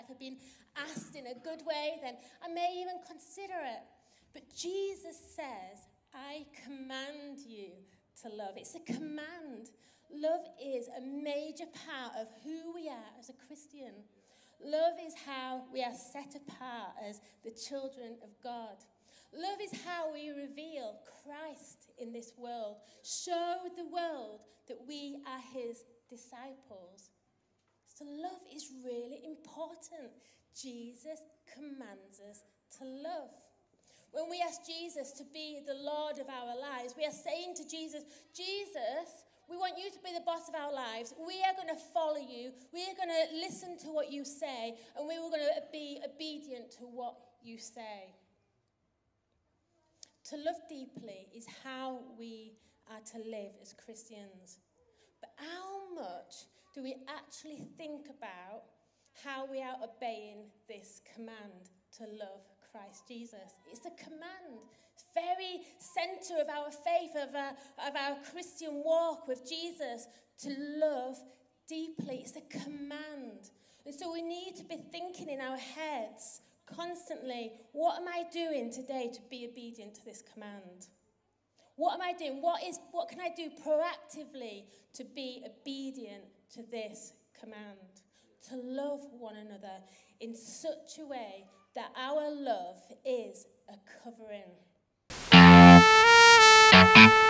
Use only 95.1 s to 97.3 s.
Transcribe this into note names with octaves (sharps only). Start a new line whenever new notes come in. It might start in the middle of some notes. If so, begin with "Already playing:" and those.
F2 A4
A#4
A4
F#2 A4
A2